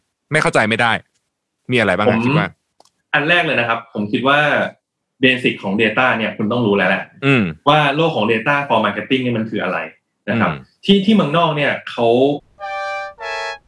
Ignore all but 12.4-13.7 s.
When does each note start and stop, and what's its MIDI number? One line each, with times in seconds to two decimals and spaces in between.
12.61 13.07 74
12.61 13.07 79
13.20 13.51 69
13.20 13.51 70
13.20 13.51 73
13.20 13.51 76
13.20 13.51 80
13.20 13.51 81